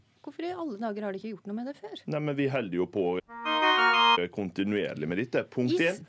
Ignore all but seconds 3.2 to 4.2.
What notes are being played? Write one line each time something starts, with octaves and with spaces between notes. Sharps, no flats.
A#3
D#4 C6 D#6
F#4 C6 D#6
A#3 C#6 F6
A#3 C6 D#6